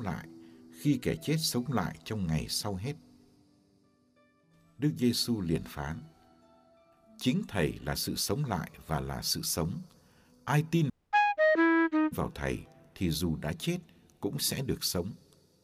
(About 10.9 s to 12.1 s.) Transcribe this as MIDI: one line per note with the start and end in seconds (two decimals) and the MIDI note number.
11.13 11.31 80
11.38 11.56 75
11.56 11.86 64
11.92 12.06 63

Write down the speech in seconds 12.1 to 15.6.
vào Thầy thì dù đã chết cũng sẽ được sống.